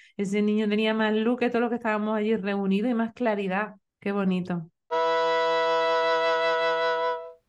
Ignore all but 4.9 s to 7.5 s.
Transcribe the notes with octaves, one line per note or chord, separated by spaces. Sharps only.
B4 E5